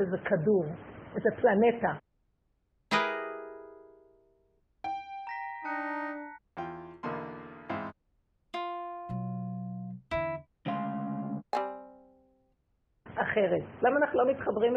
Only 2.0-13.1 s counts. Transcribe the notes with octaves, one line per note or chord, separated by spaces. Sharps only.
E4 G4 G#4 A#4 B4 D#5
G5
A#5 A#6 B6
D4 D#4 A5 F#6 C#7
E2 F4 G5
B1 E2 B2 D3 A#3 C6
E2 G#2 C4 E4 F5
F4
B2 F#3
E2 D3 E4
D2 C#3 G#3 F5 C6
G3 C4 G#5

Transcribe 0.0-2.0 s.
איזה כדור, איזה פלנטה